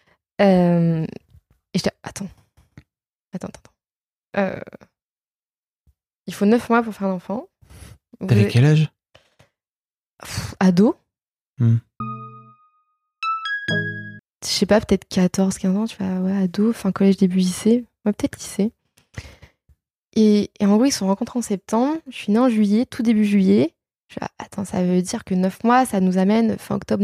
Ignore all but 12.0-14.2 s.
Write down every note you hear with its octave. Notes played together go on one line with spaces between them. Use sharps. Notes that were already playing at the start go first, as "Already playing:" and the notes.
Already playing: B2 A3 D#6
E6
G#6
A2 E3 G#3 G#6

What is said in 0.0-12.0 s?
Euh, et j'étais, attends, attends, attends. Euh, il faut neuf mois pour faire un enfant. T'avais avez- quel âge? Pff, ado. Hmm.